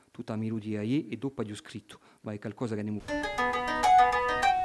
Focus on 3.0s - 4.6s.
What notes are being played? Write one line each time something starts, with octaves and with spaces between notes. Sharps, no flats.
D4
G#4
B3
B3
D#4
G#4 F#5
B3
B3
D#4
F#4 G5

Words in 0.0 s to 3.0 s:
tutta la melodia io e dopo ho scritto, ma è qualcosa che abbiamo